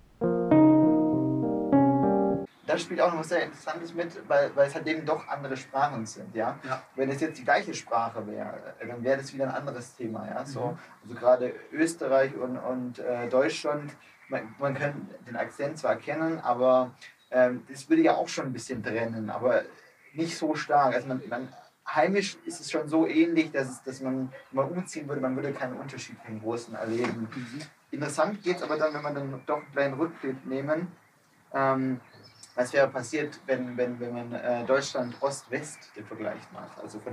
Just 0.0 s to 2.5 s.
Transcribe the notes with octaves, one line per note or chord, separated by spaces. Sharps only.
F3 A#3
C#3 D#4
F3 A#3
C3
G3 A#3
C3 C#4
G3 A#3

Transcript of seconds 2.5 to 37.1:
Das spielt auch noch was sehr Interessantes mit, weil, weil es halt eben doch andere Sprachen sind. Ja? Ja. Wenn es jetzt die gleiche Sprache wäre, dann wäre das wieder ein anderes Thema. Ja? So, Mhm. also gerade Österreich und, und äh, Deutschland, man, man kann den Akzent zwar erkennen, aber ähm, das würde ja auch schon ein bisschen trennen, aber nicht so stark. Also man, man, heimisch ist es schon so ähnlich, dass, es, dass man, wenn man umziehen würde, man würde keinen Unterschied, keinen großen erleben. Mhm. Interessant geht es aber dann, wenn man dann doch einen kleinen Rückblick nehmen. Ähm, was wäre passiert, wenn, wenn, wenn man äh, Deutschland Ost-West den Vergleich macht, also von